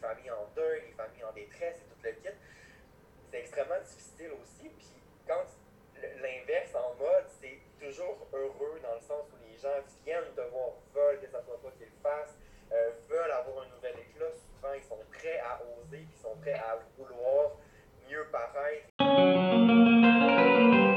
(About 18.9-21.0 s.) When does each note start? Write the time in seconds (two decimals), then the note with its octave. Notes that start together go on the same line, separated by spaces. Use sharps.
19.00 C#4
19.18 F#3
19.35 F#3
19.52 A#3
19.69 A#3
19.86 A#3
20.03 A#3 C5
20.21 C#4
20.28 A#4
20.38 F#3 B4
20.55 A#3
20.72 G3 C5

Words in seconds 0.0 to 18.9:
familles en deuil, les familles en détresse et tout le kit. C'est extrêmement difficile aussi. Puis quand l'inverse en mode, c'est toujours heureux dans le sens où les gens viennent te voir, veulent que ça soit toi qui le fasse, euh, veulent avoir un nouvel éclat. Souvent, ils sont prêts à oser, puis ils sont prêts à vouloir mieux paraître